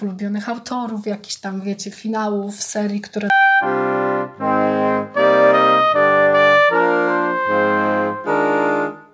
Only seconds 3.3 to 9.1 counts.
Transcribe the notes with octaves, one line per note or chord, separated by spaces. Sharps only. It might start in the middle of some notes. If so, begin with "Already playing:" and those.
Already playing: G5
C3 G3 D4 F4
G#2 D#3 G#3 C4
C3 G3 A#3 D#4 D5
D#5
G2 D3 G3 D4 D5
D5
F3 A#3 D4 A#4
C5
G#2 F3 G#3 C4 F4
D#3 G#3 D4 F4 A#4